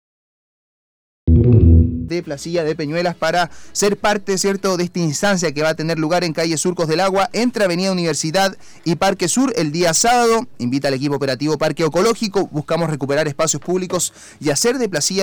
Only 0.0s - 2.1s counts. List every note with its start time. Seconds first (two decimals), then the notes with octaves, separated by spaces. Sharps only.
1.28 E2
1.36 A#2
1.44 B2
1.53 A2
1.61 E2